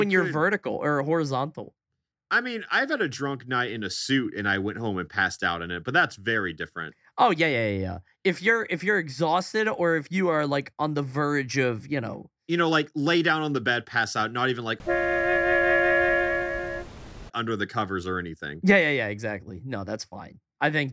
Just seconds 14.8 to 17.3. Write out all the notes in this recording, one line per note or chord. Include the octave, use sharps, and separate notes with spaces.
F4 C#5 D#5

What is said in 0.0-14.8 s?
when you're could- vertical or horizontal. I mean, I've had a drunk night in a suit and I went home and passed out in it, but that's very different. Oh yeah, yeah, yeah, yeah. If you're if you're exhausted or if you are like on the verge of, you know, You know, like lay down on the bed, pass out, not even like